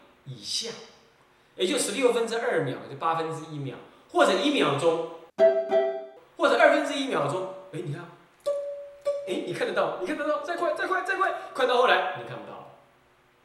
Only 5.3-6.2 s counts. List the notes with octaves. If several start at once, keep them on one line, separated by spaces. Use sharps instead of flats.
D4 G4 E5
D4 G4 E5